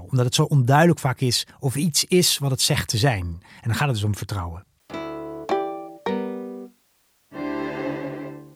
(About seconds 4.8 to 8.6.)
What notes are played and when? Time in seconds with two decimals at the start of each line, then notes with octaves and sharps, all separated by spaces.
4.90 D2 E4
5.49 E3 G4 D5
6.06 G3 B3 A#4
7.33 D2 D3 D4 E4 G4 C5